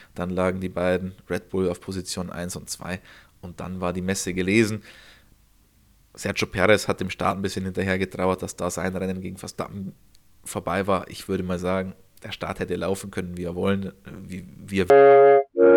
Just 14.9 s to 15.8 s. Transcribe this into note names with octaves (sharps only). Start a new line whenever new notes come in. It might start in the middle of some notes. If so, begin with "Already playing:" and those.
Already playing: G#4 C#5 F5
C#4 F4 A#4 C#5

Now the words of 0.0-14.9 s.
Dann lagen die beiden Red Bull auf Position 1 und 2 und dann war die Messe gelesen. Sergio Perez hat dem Start ein bisschen hinterher getrauert, dass da sein Rennen gegen Verstappen vorbei war. Ich würde mal sagen, der Start hätte laufen können, wie er wollen, wie, wie er